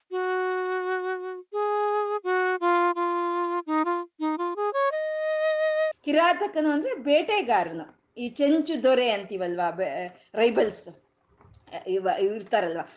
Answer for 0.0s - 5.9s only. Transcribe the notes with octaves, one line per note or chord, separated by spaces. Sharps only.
F#4
G#4
F#4
F4
F4
D#4
F4
D#4
F4
G#4
C#5
D#5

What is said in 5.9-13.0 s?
ಕಿರಾತಕನು ಅಂದರೆ ಬೇಟೆಗಾರನು. ಈ ಚೆಂಚು ದೊರೆ ಅಂತೀವಲ್ವಾ ರೈಬಲ್ಸ್? ಇವ ಇರ್ತಾರಲ್ವ?